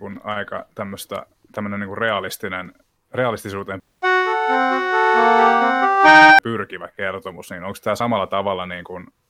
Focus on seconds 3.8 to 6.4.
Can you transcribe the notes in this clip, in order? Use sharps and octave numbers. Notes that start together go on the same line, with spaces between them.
F#4 F#5
A4
C4
F#4
A4
A#3
G4
C4
G4
D#4 G5